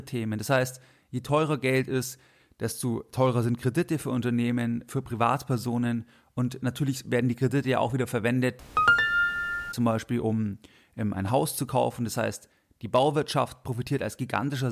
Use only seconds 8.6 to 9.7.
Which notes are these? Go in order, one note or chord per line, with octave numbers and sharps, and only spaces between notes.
D#6
F6
A6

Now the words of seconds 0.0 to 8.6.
Themen. Das heißt, je teurer Geld ist, desto teurer sind Kredite für Unternehmen, für Privatpersonen und natürlich werden die Kredite ja auch wieder verwendet,